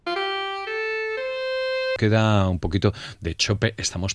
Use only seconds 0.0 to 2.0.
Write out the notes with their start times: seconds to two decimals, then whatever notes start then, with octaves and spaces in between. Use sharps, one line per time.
0.07 F4
0.16 G4
0.67 A4
1.17 C5